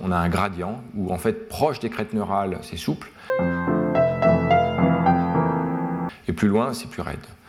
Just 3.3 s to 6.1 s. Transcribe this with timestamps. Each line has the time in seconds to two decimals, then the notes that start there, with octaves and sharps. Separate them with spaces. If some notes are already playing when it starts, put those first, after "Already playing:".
Already playing: C5
3.39 F2
3.67 D3 F3 A3
3.95 F1 E5
4.22 F2 E3 A3 E5
4.50 F1 F5
4.78 F2 E3
5.06 F2 G5
5.34 E3 A#3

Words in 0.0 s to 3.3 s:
On a un gradient où, en fait, proche des crêtes neurales, c'est souple,